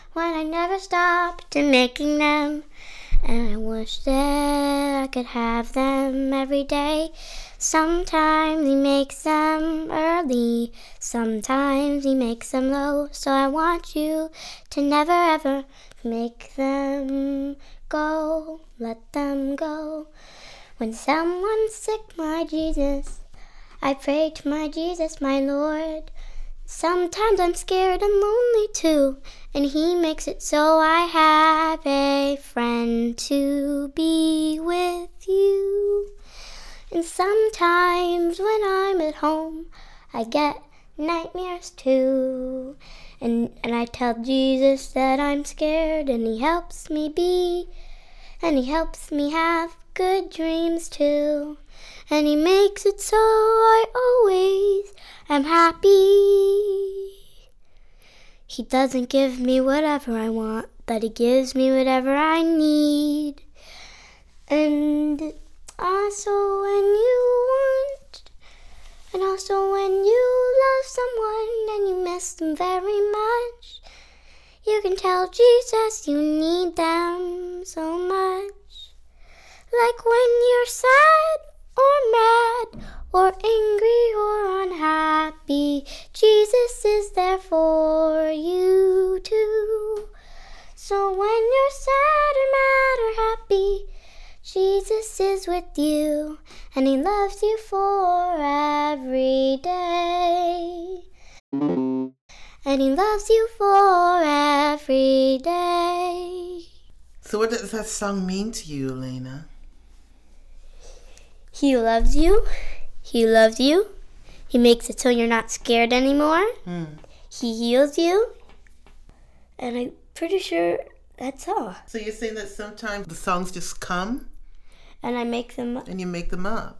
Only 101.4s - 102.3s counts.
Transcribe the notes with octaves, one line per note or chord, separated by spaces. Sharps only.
C#3
D3
F2
C3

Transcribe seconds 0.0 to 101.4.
when I never stopped to making them. And I wish that I could have them every day. Sometimes he makes them early, sometimes he makes them low. So I want you to never ever Make them go, let them go. When someone's sick, my Jesus, I pray to my Jesus, my Lord. Sometimes I'm scared and lonely too, and He makes it so I have a friend to be with you. And sometimes when I'm at home, I get nightmares too. And, and I tell Jesus that I'm scared, and He helps me be, and He helps me have good dreams too. And He makes it so I always am happy. He doesn't give me whatever I want, but He gives me whatever I need. And also, when you want, and also when you love someone and you miss them very much, you can tell Jesus you need them so much. Like when you're sad or mad or angry or unhappy, Jesus is there for you too. So when you're sad or mad or happy, Jesus is with you and he loves you for every day.